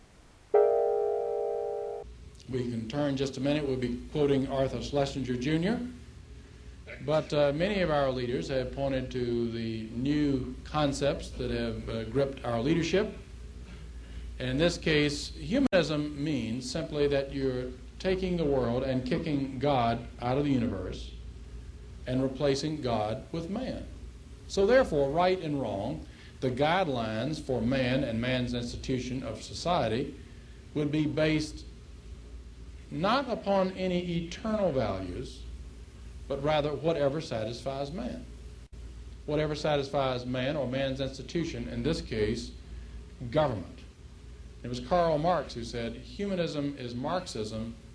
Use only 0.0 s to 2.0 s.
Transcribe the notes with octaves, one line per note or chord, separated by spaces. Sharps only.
G#4 A#4 D5 E5 F5 G5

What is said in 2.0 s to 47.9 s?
We can turn just a minute. We'll be quoting Arthur Schlesinger Jr. But uh, many of our leaders have pointed to the new concepts that have uh, gripped our leadership. In this case, humanism means simply that you're taking the world and kicking God out of the universe and replacing God with man. So, therefore, right and wrong, the guidelines for man and man's institution of society would be based not upon any eternal values but rather whatever satisfies man. Whatever satisfies man or man's institution, in this case, government. It was Karl Marx who said, Humanism is Marxism,